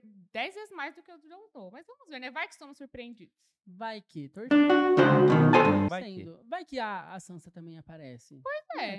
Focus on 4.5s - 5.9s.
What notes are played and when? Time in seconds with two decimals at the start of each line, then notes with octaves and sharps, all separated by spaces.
4.51 D4
4.70 F#4
4.97 C#2 D3 F#4 C5
5.28 B1 B2 D#3
5.53 A4 C5 G#5 A5
5.65 G2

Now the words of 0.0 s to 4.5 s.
dez vezes mais do que o Jon Snow. Mas vamos ver, né? Vai que somos surpreendidos. Vai que, Vai que.